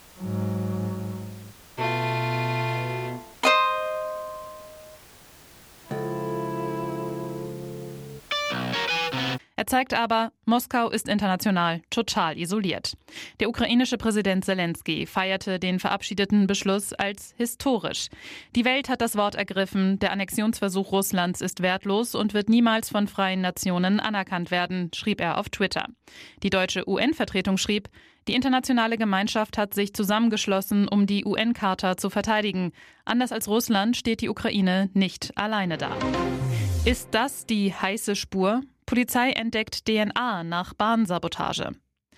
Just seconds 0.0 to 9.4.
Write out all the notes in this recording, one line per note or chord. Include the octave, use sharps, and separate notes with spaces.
G#2 F#3
B2 A3 F4
C5 D#5 C6
C#2 F3 E4 A4
D5
B1
A#4 C#5
B4 G#5
C3 B3